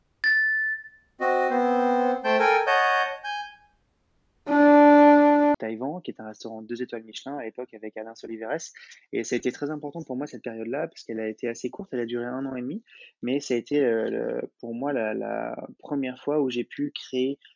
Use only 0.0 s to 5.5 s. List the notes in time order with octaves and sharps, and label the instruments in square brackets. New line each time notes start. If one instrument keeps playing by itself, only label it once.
[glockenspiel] A6
[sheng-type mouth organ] C4 F#4 D#5
B3 C4 C5
A3 C5 G5 A5 G6
A4 A#4 G5 G#5
C#5 D#5 F#5 A5 D#6 G6
G#5 G6
[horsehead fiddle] D4